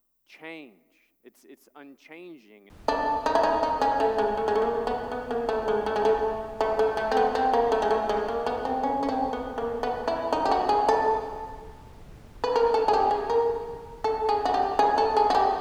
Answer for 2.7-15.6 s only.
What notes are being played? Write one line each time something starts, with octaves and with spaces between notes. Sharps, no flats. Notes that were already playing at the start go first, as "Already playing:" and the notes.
D4
D#4
E4
D#4
D#4
C#4
A3
G#3
A3
G#3
A3
A#3
B3
B3
A#3
A3
G#3
A3
G#3
A3
A3
A3
A3
C4
B3
C4
A#3
A3
G#3
A3
G#3
A#3
B3
C4
C#4
C#4
C4
B3
A#3
B3
E4
D#4
G4
F#4
G#4
A4
B4
A#4
A4
G#4
G4
G#4
A#4
A4
G#4
F#4
G4
G#4
A4
G#4
F#4
G4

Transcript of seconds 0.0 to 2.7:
change. It's, it's unchanging.